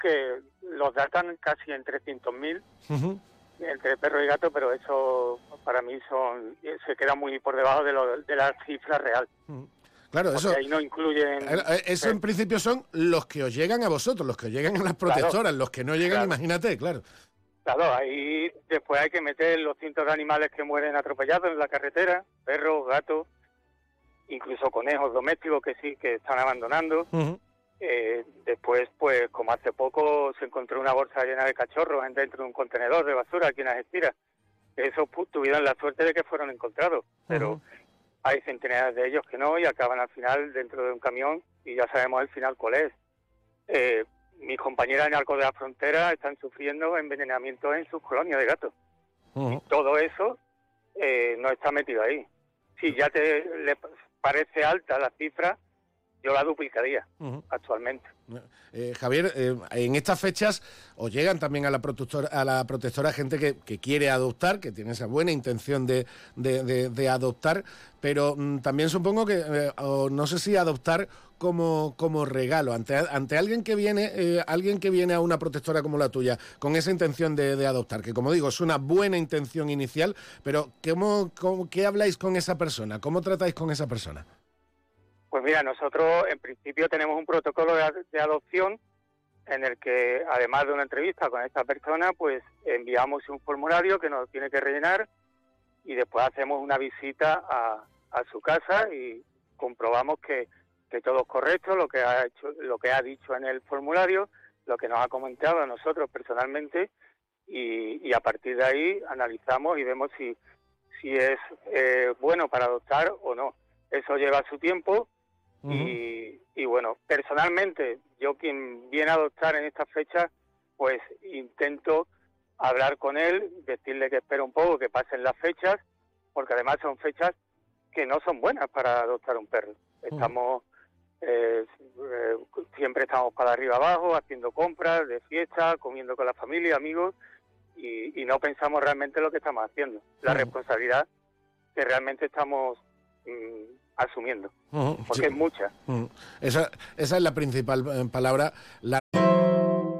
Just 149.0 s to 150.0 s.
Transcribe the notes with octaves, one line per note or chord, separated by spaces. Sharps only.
E3 F#3 E4 C5 E5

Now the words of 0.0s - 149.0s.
que los datan casi en 300.000 entre perro y gato, pero eso para mí son se queda muy por debajo de, lo, de la cifra real. Claro, Porque eso. ahí no incluyen... Eh, Eso en principio son los que os llegan a vosotros, los que os llegan a las protectoras, los que no llegan, Claro. imagínate, claro. Claro, ahí después hay que meter los cientos de animales que mueren atropellados en la carretera, perros, gatos, incluso conejos domésticos que sí, que están abandonando. Eh, después, pues como hace poco se encontró una bolsa llena de cachorros en- dentro de un contenedor de basura aquí en Algeciras. Esos tuvieron la suerte de que fueron encontrados, pero hay centenares de ellos que no y acaban al final dentro de un camión y ya sabemos el final cuál es. Eh, mis compañeras en Arco de la Frontera están sufriendo envenenamiento en sus colonias de gatos. Todo eso eh, no está metido ahí. Si ya te le parece alta la cifra, yo la duplicaría actualmente. Eh, Javier, eh, en estas fechas os llegan también a la protectora, a la protectora gente que, que quiere adoptar, que tiene esa buena intención de, de- de- de adoptar, pero mm, también supongo que, eh, o no sé si adoptar como, como regalo, ante, ante alguien que viene, alguien que viene a una protectora como la tuya, con esa intención de, de adoptar, que como digo, es una buena intención inicial, pero ¿cómo, cómo- ¿qué habláis con esa persona? ¿Cómo tratáis con esa persona? Pues mira, nosotros en principio tenemos un protocolo de, ad- de adopción en el que, además de una entrevista con esta persona, pues enviamos un formulario que nos tiene que rellenar y después hacemos una visita a, a su casa y comprobamos que, que todo es correcto, lo que ha hecho, lo que ha dicho en el formulario, lo que nos ha comentado a nosotros personalmente y, y a partir de ahí analizamos y vemos si, si es eh, bueno para adoptar o no. Eso lleva su tiempo y, y bueno, personalmente, yo quien viene a adoptar en estas fechas, pues intento hablar con él, decirle que espera un poco, que pasen las fechas, porque además son fechas que no son buenas para adoptar un perro. Estamos, eh, eh, siempre estamos para arriba abajo, haciendo compras de fiesta, comiendo con la familia, amigos, y, y no pensamos realmente lo que estamos haciendo, la responsabilidad que realmente estamos mm, asumiendo, porque sí. es mucha. Esa, esa es la principal eh, palabra, la